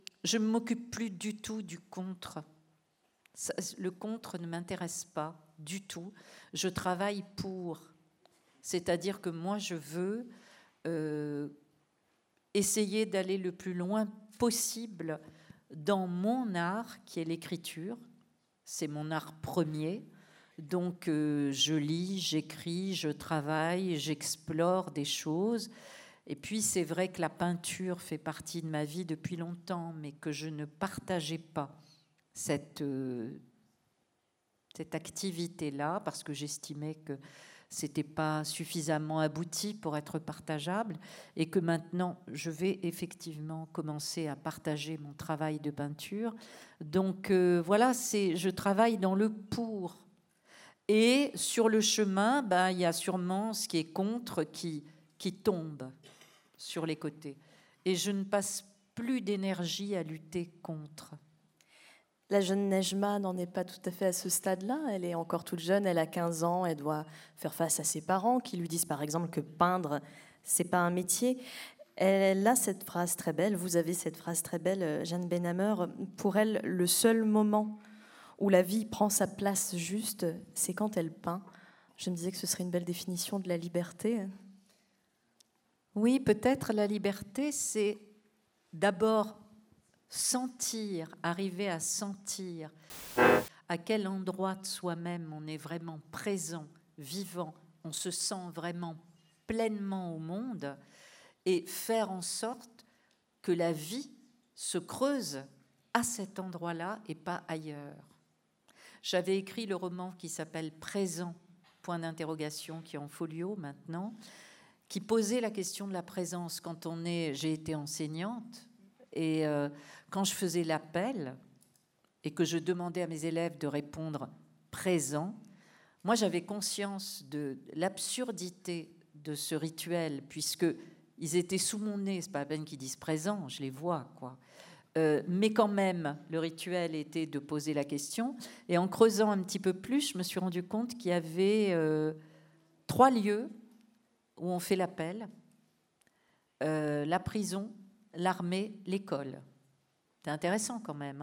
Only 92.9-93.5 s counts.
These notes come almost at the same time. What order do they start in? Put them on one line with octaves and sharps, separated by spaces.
E2 B2 G#2 D#3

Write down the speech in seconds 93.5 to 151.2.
à quel endroit de soi-même on est vraiment présent, vivant, on se sent vraiment pleinement au monde et faire en sorte que la vie se creuse à cet endroit-là et pas ailleurs. J'avais écrit le roman qui s'appelle Présent, point d'interrogation, qui est en folio maintenant, qui posait la question de la présence quand on est. J'ai été enseignante et euh, quand je faisais l'appel et que je demandais à mes élèves de répondre présent, moi j'avais conscience de l'absurdité de ce rituel puisque ils étaient sous mon nez. C'est pas à peine qu'ils disent présent, je les vois quoi. Euh, mais quand même, le rituel était de poser la question. Et en creusant un petit peu plus, je me suis rendu compte qu'il y avait euh, trois lieux où on fait l'appel la prison, l'armée, l'école. C'est intéressant quand même.